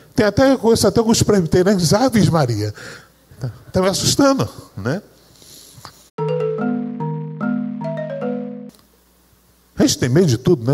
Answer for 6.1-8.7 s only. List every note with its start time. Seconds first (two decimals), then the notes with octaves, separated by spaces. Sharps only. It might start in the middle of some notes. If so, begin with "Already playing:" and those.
6.18 D#3 A4
6.29 B4
6.40 A4
6.58 G#3 B3
7.00 D#3
7.41 G#3 B3
7.81 D#3 E5
7.97 D#5
8.10 C#5
8.21 G#3 B3 B4